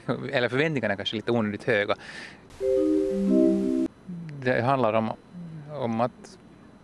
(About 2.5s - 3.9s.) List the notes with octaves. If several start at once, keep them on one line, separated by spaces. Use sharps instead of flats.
G4 C5
D#4
G4 C5
G3
C4 E4 G4 D#5
G3
C4 E4 G4 D#5